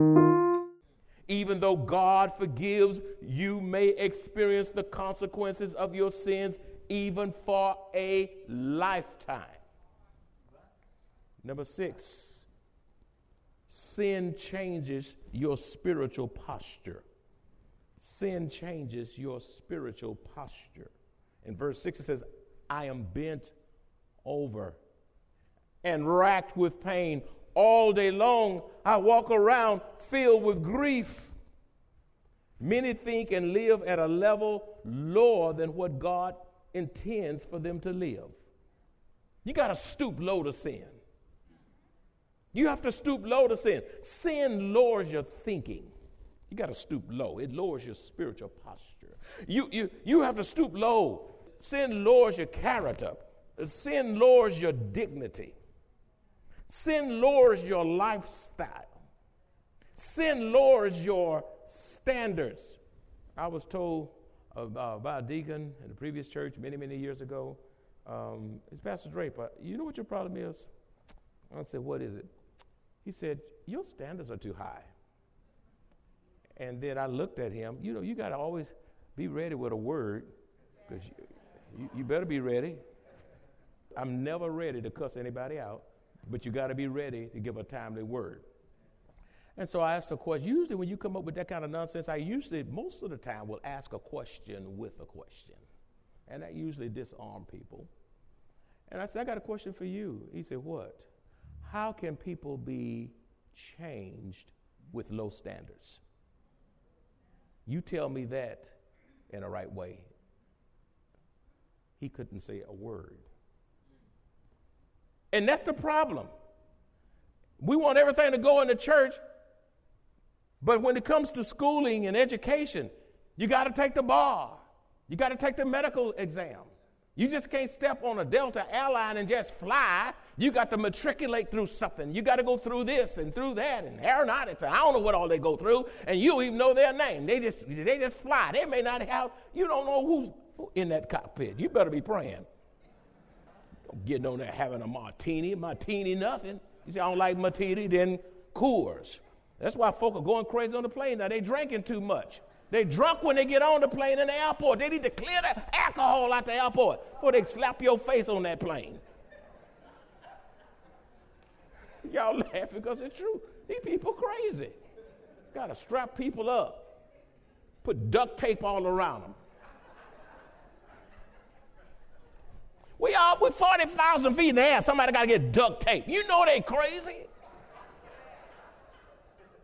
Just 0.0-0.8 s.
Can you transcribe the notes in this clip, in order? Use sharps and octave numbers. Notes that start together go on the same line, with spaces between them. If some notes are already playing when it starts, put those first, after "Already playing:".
Already playing: D#3
F4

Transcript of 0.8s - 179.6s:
Even though God forgives, you may experience the consequences of your sins even for a lifetime. Number six, Sin changes your spiritual posture. Sin changes your spiritual posture. In verse 6, it says, I am bent over and racked with pain. All day long, I walk around filled with grief. Many think and live at a level lower than what God intends for them to live. You got to stoop low to sin. You have to stoop low to sin. Sin lowers your thinking. You got to stoop low. It lowers your spiritual posture. You, you, you have to stoop low. Sin lowers your character. Sin lowers your dignity. Sin lowers your lifestyle. Sin lowers your standards. I was told uh, by a deacon in the previous church many, many years ago, um, it's Pastor Draper, you know what your problem is? I said, what is it? He said, Your standards are too high. And then I looked at him. You know, you got to always be ready with a word because you, you, you, better be ready. I'm never ready to cuss anybody out, but you got to be ready to give a timely word. And so I asked a question. Usually, when you come up with that kind of nonsense, I usually, most of the time, will ask a question with a question. And that usually disarm people. And I said, I got a question for you. He said, What? How can people be changed with low standards? You tell me that in a right way. He couldn't say a word. And that's the problem. We want everything to go in the church, but when it comes to schooling and education, you got to take the bar. You got to take the medical exam. You just can't step on a Delta airline and just fly. You got to matriculate through something. You got to go through this and through that and aeronautics. I don't know what all they go through, and you even know their name. They just they just fly. They may not have. You don't know who's in that cockpit. You better be praying. Don't get on there having a martini, martini, nothing. You say I don't like martini, then Coors. That's why folk are going crazy on the plane now. They drinking too much. They drunk when they get on the plane in the airport. They need to clear the alcohol out the airport before they slap your face on that plane. Y'all laugh because it's true. These people crazy. Got to strap people up. Put duct tape all around them. We all with 40,000 feet in the air. Somebody got to get duct tape. You know they crazy.